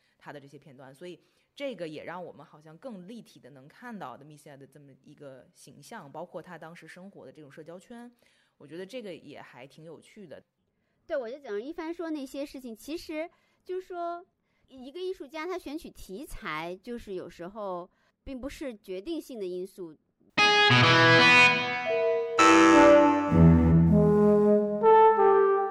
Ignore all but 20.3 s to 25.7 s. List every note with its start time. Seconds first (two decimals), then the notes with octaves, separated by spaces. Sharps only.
20.39 G#4
20.70 B2
20.83 E3
21.19 B3
21.86 A#4 E5
22.39 G2 E4 E6
22.74 D4
23.32 E2
23.89 G#3
24.83 A4
25.18 G4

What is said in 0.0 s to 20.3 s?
他的这些片段，所以这个也让我们好像更立体的能看到的米歇尔的这么一个形象，包括他当时生活的这种社交圈，我觉得这个也还挺有趣的。对，我就讲一帆说那些事情，其实就是说，一个艺术家他选取题材，就是有时候并不是决定性的因素。